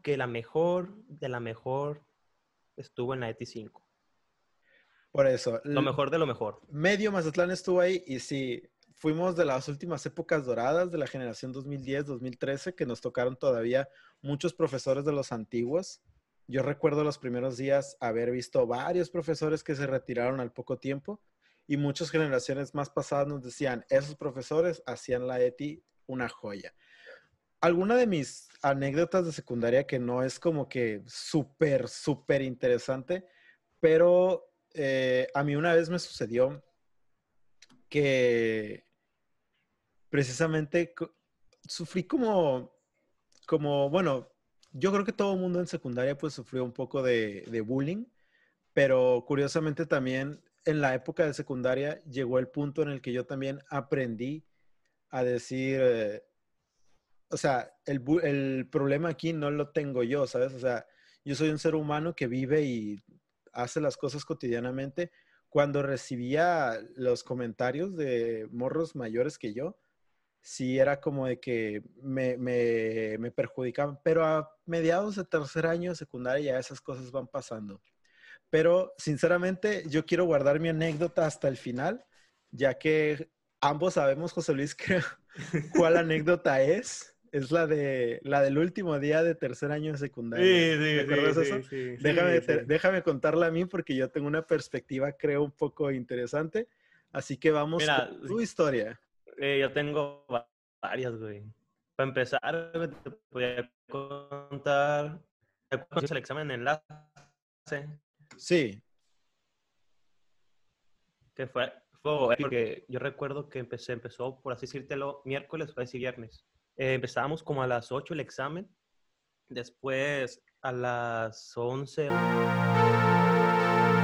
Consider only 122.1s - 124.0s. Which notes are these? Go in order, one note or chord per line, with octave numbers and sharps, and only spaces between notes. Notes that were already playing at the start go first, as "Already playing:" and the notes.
Already playing: A#2 F3 A#4
A4
A4